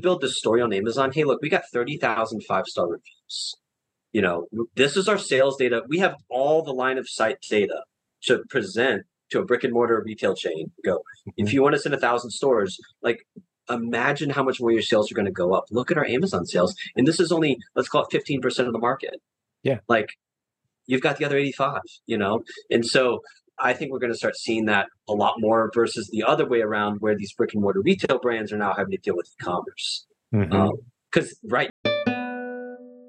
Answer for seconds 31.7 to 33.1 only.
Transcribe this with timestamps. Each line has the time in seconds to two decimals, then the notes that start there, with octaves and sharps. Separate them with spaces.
31.85 D5
32.06 B3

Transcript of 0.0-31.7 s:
build this story on Amazon. Hey, look, we got 30,000 five star reviews. You know, this is our sales data. We have all the line of sight data to present to a brick and mortar retail chain. Go, mm-hmm. if you want to send a thousand stores, like imagine how much more your sales are going to go up. Look at our Amazon sales, and this is only let's call it 15 percent of the market. Yeah, like you've got the other 85, you know? And so I think we're going to start seeing that a lot more versus the other way around where these brick and mortar retail brands are now having to deal with e-commerce. Because mm-hmm. um, right